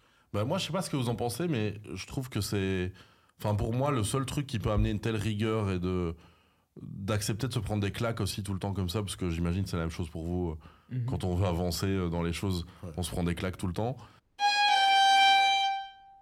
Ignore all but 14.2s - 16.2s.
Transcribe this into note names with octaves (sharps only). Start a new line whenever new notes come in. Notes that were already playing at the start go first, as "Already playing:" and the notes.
G#5
G5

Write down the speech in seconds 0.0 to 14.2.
Bah, moi, je sais pas ce que vous en pensez, mais je trouve que c'est. Enfin, pour moi, le seul truc qui peut amener une telle rigueur et de d'accepter de se prendre des claques aussi tout le temps comme ça, parce que j'imagine que c'est la même chose pour vous. euh, Mhm. Quand on veut avancer euh, dans les choses, Ouais. on se prend des claques tout le temps.